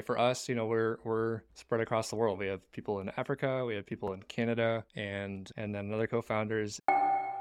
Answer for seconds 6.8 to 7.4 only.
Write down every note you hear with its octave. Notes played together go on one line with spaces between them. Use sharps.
G5